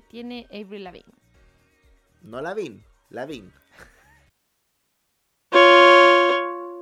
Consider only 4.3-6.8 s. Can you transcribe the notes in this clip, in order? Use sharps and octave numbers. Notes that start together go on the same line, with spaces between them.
F4 C#5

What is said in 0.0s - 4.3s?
tiene Avril Lavigne. No la Lavín, Lavín.